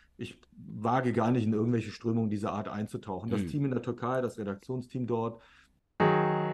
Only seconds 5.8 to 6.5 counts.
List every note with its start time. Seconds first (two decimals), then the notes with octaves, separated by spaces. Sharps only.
6.00 D#3 F#3 G#4